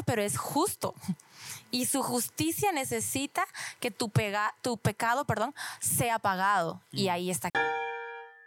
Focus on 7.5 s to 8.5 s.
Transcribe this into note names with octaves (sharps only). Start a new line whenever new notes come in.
A#4 G5 G#6 A6